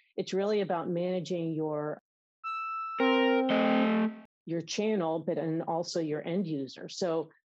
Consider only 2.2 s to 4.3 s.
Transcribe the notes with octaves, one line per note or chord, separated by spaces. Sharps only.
E6
C4 A#4
A3 D#5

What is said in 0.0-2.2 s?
it's really about managing your